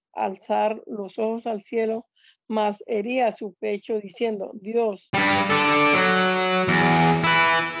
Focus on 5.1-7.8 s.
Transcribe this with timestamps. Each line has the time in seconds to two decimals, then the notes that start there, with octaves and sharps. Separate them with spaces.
5.14 G2 G3
5.50 D4 A4
5.94 F#3
6.68 E2
7.24 E4 B4